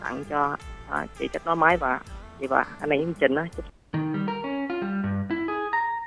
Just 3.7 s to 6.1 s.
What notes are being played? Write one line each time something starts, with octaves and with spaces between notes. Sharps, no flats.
D#3
G3
A#4
C#4
F4
G3
G2
E4
G#4
A#5